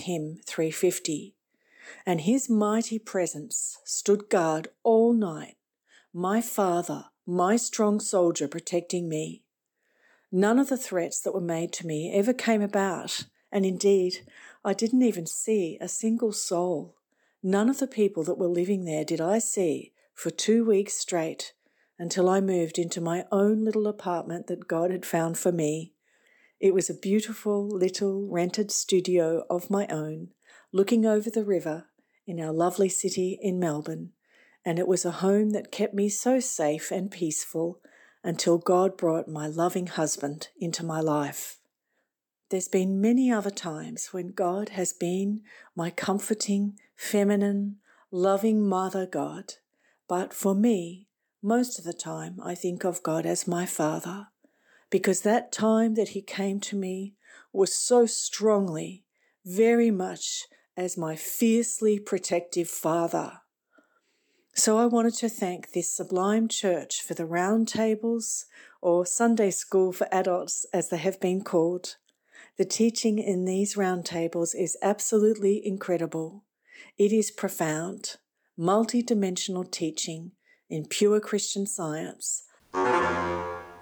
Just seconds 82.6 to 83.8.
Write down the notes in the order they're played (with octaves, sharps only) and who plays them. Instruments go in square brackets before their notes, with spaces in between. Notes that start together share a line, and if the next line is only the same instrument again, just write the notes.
[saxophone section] F#2
B2
F3
F2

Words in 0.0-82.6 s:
hymn 350. And his mighty presence stood guard all night, my father, my strong soldier protecting me. None of the threats that were made to me ever came about, and indeed, I didn't even see a single soul. None of the people that were living there did I see for two weeks straight until I moved into my own little apartment that God had found for me. It was a beautiful little rented studio of my own, looking over the river in our lovely city in Melbourne, and it was a home that kept me so safe and peaceful until God brought my loving husband into my life. There's been many other times when God has been my comforting, feminine, loving mother God, but for me, most of the time I think of God as my father, because that time that he came to me was so strongly, very much as my fiercely protective father. So I wanted to thank this sublime church for the round tables, or Sunday school for adults as they have been called, the teaching in these roundtables is absolutely incredible. It is profound, multi-dimensional teaching in pure Christian science